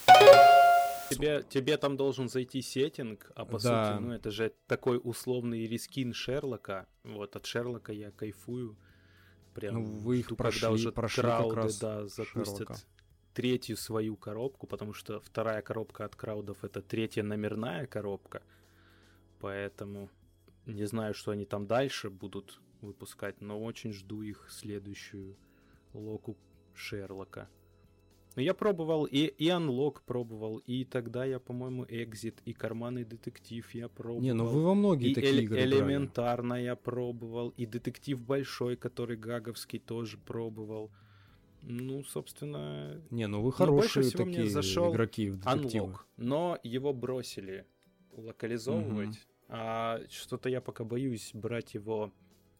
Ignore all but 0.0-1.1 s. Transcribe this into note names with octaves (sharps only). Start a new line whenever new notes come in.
F#5
D#5
G#4
C#5
F5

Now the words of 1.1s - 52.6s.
тебе, тебе там должен зайти сеттинг, а по да. сути, ну это же такой условный рискин Шерлока. Вот от Шерлока я кайфую. Прям ну, вы их жду, прошли, когда уже прошли крауды, как раз да, запустят Шерлока. третью свою коробку, потому что вторая коробка от краудов это третья номерная коробка. Поэтому не знаю, что они там дальше будут выпускать, но очень жду их следующую локу Шерлока. Но я пробовал и, и Unlock пробовал, и тогда я, по-моему, Exit, и Карманный детектив я пробовал. Не, ну вы во многие и такие эль- игры Элементарно я пробовал, и Детектив Большой, который Гаговский, тоже пробовал. Ну, собственно... Не, ну вы хорошие такие мне зашел игроки в детективы. Unlock, но его бросили локализовывать. Угу. А что-то я пока боюсь брать его